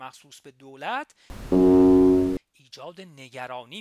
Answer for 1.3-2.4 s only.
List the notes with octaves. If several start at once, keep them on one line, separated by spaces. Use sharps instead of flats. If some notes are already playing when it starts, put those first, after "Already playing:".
F#2